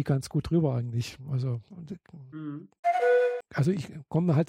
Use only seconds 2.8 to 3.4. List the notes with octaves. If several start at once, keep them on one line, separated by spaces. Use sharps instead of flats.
F5
F#5
B4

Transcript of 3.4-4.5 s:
also ich komme halt